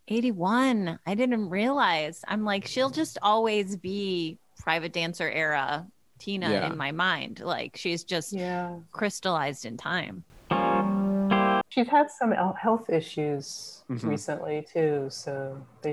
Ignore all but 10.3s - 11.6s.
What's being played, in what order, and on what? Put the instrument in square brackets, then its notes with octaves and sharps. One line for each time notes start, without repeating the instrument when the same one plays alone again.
[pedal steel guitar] F3 A#3 C#4 F4 [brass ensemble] G3
[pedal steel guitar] A#3 E4 G4 C5